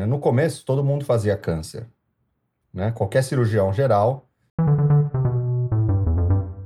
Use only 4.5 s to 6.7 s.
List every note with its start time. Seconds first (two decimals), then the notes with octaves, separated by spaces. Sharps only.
4.59 E3
4.67 D3
4.78 D3
4.90 D3
5.14 C3
5.25 B2
5.72 A2
5.89 G2
6.07 E2
6.17 F2
6.30 G2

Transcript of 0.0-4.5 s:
No começo, todo mundo fazia câncer. Né? Qualquer cirurgião geral